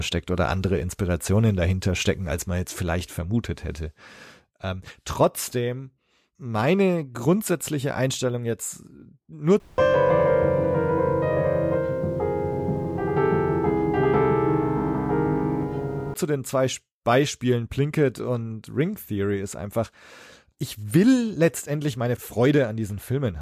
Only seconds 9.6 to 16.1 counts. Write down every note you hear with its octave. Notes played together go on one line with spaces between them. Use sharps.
F#1 C5 D5
C#3 B4 C#5
E2 C5 D5
C#5
E3 A#4 C5
F#1
C#3
B4
E2 A#4 C5
E3 B4
A#4 C5
F#1
C#3 D#5
D5
E2 C#5
C5 D5
E3
G1 A#4 C5
C3
F2
E3 G#4 A#4
G1
C3
F2
E3
G1 G4
G#4
C3 G4 A4
F2
E3
C2 G#4
D#3
C3 G4
G#4
C2 G4 A4
C2
D#3
C3
C2
C2
D#3 G#4 A#4
C3
C2
G1
C#3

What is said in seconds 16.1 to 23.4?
zu den zwei Beispielen Plinkett und Ring Theory ist einfach, ich will letztendlich meine Freude an diesen Filmen